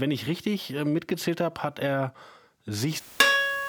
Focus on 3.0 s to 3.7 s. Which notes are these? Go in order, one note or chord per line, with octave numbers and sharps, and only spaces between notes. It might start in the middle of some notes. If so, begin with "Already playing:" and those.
C#5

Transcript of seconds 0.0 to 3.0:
wenn ich richtig äh, mitgezählt habe, hat er sich